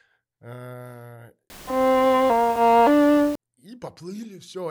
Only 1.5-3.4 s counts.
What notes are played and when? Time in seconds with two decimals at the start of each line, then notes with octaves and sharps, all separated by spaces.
1.71 C4
2.29 A#3
2.58 A#3
2.87 D4